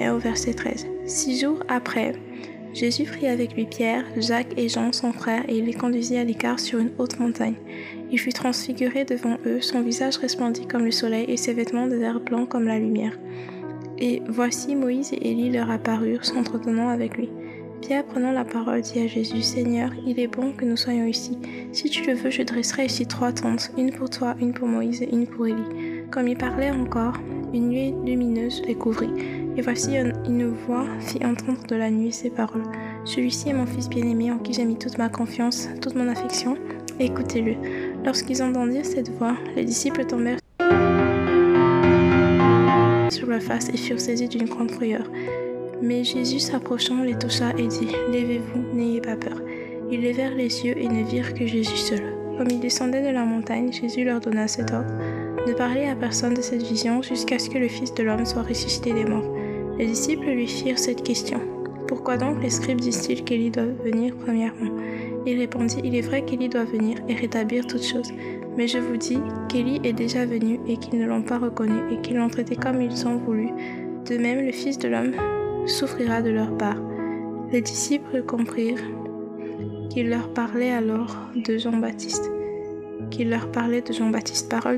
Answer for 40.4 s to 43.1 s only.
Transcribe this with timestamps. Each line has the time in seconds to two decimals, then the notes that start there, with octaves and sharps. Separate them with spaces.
40.60 F4
40.70 F2 G4
40.98 F2
41.27 F3
41.55 C3
41.83 F2
42.11 F2
42.39 A#2
42.68 A#2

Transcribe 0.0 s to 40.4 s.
1 au verset 13. Six jours après, Jésus prit avec lui Pierre, Jacques et Jean, son frère, et il les conduisit à l'écart sur une haute montagne. Il fut transfiguré devant eux, son visage resplendit comme le soleil et ses vêtements de verre blanc comme la lumière. Et voici Moïse et Élie leur apparurent, s'entretenant avec lui. Pierre, prenant la parole, dit à Jésus, Seigneur, il est bon que nous soyons ici. Si tu le veux, je dresserai ici trois tentes, une pour toi, une pour Moïse et une pour Élie. Comme il parlait encore, une nuée lumineuse les couvrit. Et voici une voix fit entendre de la nuit ces paroles. Celui-ci est mon fils bien-aimé en qui j'ai mis toute ma confiance, toute mon affection. Écoutez-le. Lorsqu'ils entendirent cette voix, les disciples tombèrent